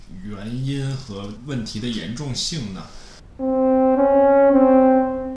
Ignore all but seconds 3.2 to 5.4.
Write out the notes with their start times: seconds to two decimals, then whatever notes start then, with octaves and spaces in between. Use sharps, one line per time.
3.41 C4
3.97 C#4
4.53 C4